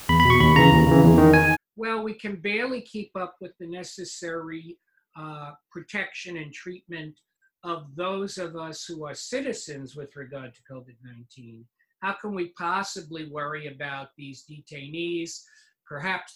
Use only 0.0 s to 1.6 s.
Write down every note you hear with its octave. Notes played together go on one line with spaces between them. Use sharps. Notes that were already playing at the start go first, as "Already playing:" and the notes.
E2 B5
B5
B2
C#6
D#2 B5
C#3 E3 A#5
D#2
C#3 E3
E2
D#3
G#5